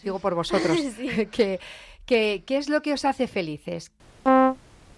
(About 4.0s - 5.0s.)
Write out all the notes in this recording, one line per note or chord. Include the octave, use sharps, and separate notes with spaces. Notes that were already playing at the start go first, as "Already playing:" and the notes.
C4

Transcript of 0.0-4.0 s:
digo por vosotros. Sí. que, que- ¿Qué es lo que os hace felices?